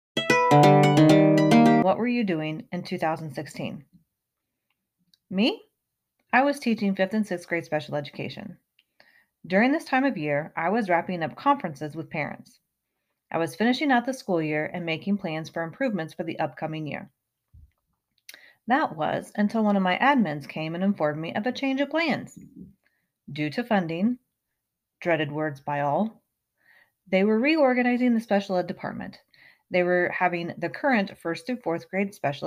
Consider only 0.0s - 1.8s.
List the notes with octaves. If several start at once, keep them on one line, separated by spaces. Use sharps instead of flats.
E5
B4
D3
G3
F#5
D#3
G3
B5
A#3
G4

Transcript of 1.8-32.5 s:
what were you doing in 2016? Me? I was teaching fifth and sixth grade special education. During this time of year, I was wrapping up conferences with parents. I was finishing out the school year and making plans for improvements for the upcoming year. That was until one of my admins came and informed me of a change of plans. Due to funding, dreaded words by all, they were reorganizing the special ed department they were having the current first through fourth grade special